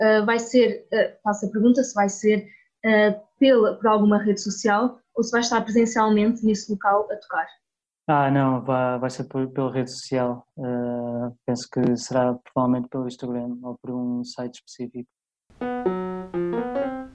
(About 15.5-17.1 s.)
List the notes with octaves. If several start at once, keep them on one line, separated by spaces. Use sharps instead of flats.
B3
F#3
F3
A#3
B3
C#4
C4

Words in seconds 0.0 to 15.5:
eh, vai ser, eh, faço a pergunta, se vai ser eh, pela, por alguma rede social ou se vai estar presencialmente nesse local a tocar. Ah, não, vai, vai ser por, pela rede social. Uh, penso que será provavelmente pelo Instagram ou por um site específico.